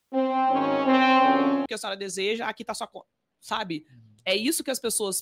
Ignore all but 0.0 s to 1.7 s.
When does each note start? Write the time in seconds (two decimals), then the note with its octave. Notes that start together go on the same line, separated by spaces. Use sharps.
0.13 C4
0.49 G#2 D#3 F#3 C#4
0.86 C4
1.21 F#2 D3 F3 C#4